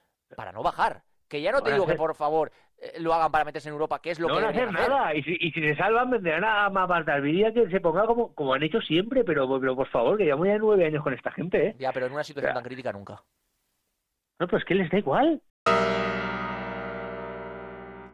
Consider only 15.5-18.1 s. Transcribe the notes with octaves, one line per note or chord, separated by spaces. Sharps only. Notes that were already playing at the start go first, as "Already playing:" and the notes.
B1 G3 A#4 E5 D#6 E6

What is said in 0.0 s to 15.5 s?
para no bajar. Que ya no te digo que por favor lo hagan para meterse en Europa, que es lo que no van a hacer nada. Y si, y si se salvan, vendrán a Maldalviría que se ponga como, como han hecho siempre, pero, pero por favor, que llevamos ya nueve años con esta gente, ¿eh? Ya, pero en una situación tan crítica nunca. No, pero es que les da igual.